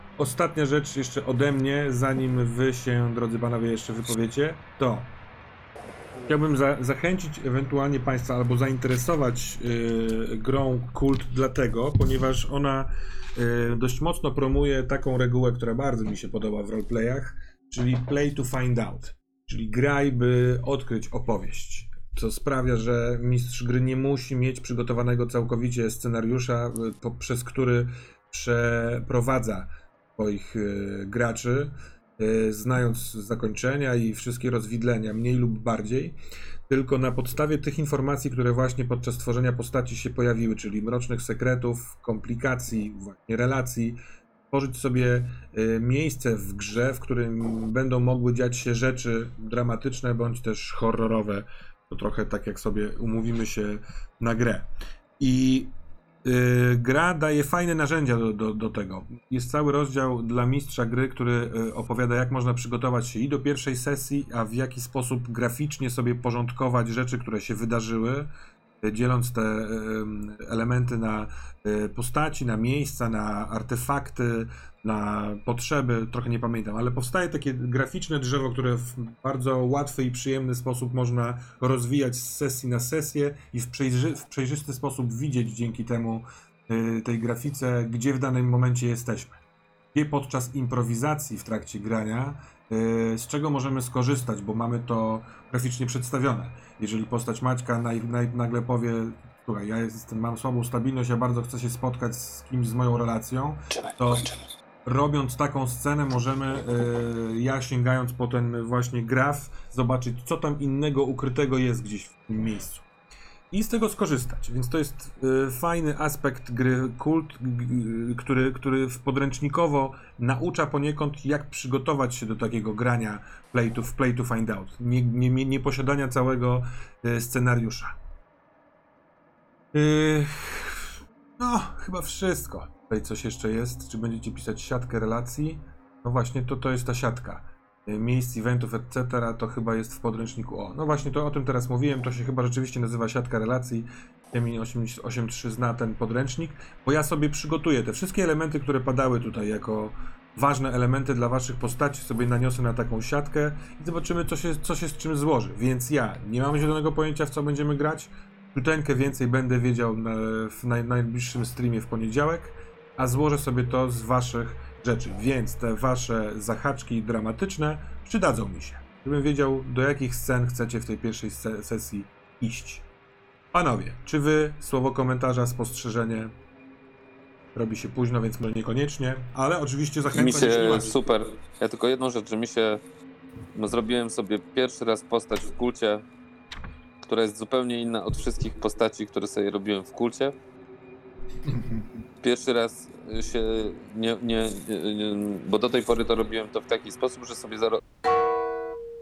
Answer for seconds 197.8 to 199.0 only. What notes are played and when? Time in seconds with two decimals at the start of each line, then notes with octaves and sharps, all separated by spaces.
198.04 E4 A#4 B4 F#5 C#6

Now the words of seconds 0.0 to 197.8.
ostatnia rzecz jeszcze ode mnie, zanim wy się, drodzy panowie, jeszcze wypowiecie, to chciałbym za zachęcić ewentualnie państwa albo zainteresować yy, grą Kult dlatego, ponieważ ona yy, dość mocno promuje taką regułę, która bardzo mi się podoba w roleplayach, czyli play to find out. Czyli graj, by odkryć opowieść. Co sprawia, że mistrz gry nie musi mieć przygotowanego całkowicie scenariusza, y, poprzez który przeprowadza swoich y, graczy, y, znając zakończenia i wszystkie rozwidlenia, mniej lub bardziej, tylko na podstawie tych informacji, które właśnie podczas tworzenia postaci się pojawiły, czyli mrocznych sekretów, komplikacji, właśnie relacji, tworzyć sobie miejsce w grze, w którym będą mogły dziać się rzeczy dramatyczne bądź też horrorowe. To trochę tak jak sobie umówimy się na grę. I y, gra daje fajne narzędzia do, do, do tego. Jest cały rozdział dla mistrza gry, który y, opowiada, jak można przygotować się i do pierwszej sesji, a w jaki sposób graficznie sobie porządkować rzeczy, które się wydarzyły, dzieląc te elementy na y, postaci, na miejsca, na artefakty, na potrzeby, trochę nie pamiętam, ale powstaje takie graficzne drzewo, które w bardzo łatwy i przyjemny sposób można rozwijać z sesji na sesję i w, przejrzy, w przejrzysty sposób widzieć dzięki temu y, tej grafice, gdzie w danym momencie jesteśmy. Gdzie podczas improwizacji w trakcie grania, y, z czego możemy skorzystać, bo mamy to graficznie przedstawione. Jeżeli postać Maćka naj, naj, nagle powie, słuchaj, ja jestem, mam słabą stabilność, ja bardzo chcę się spotkać z kimś z moją relacją, to robiąc taką scenę możemy, y, ja sięgając po ten właśnie graf, zobaczyć co tam innego ukrytego jest gdzieś w tym miejscu. I z tego skorzystać. Więc to jest y, fajny aspekt gry Kult, który, który podręcznikowo naucza poniekąd, jak przygotować się do takiego grania play to, play to find out. Nie, nie, nie, nie posiadania całego y, scenariusza. Y, no, chyba wszystko. Tutaj coś jeszcze jest. Czy będziecie pisać siatkę relacji? No właśnie, to, to jest ta siatka. Y, Miejsc, eventów, etc. To chyba jest w podręczniku. O, no właśnie, to o tym teraz mówiłem. To się chyba rzeczywiście nazywa siatka relacji. Jemi 8.3 zna ten podręcznik, bo ja sobie przygotuję te wszystkie elementy, które padały tutaj jako ważne elementy dla waszych postaci, sobie naniosę na taką siatkę i zobaczymy, co się, co się z czym złoży. Więc ja nie mam zielonego pojęcia, w co będziemy grać. Ciuteńkę więcej będę wiedział w naj, najbliższym streamie w poniedziałek, a złożę sobie to z waszych rzeczy, więc te wasze zahaczki dramatyczne przydadzą mi się, żebym wiedział do jakich scen chcecie w tej pierwszej se- sesji iść. Panowie, czy wy słowo komentarza, spostrzeżenie robi się późno, więc może niekoniecznie, ale oczywiście zachęcam Mi się super. Ja tylko jedną rzecz, że mi się. No, zrobiłem sobie pierwszy raz postać w kulcie, która jest zupełnie inna od wszystkich postaci, które sobie robiłem w kulcie. Pierwszy raz się nie, nie, nie, bo do tej pory to robiłem to w taki sposób, że sobie,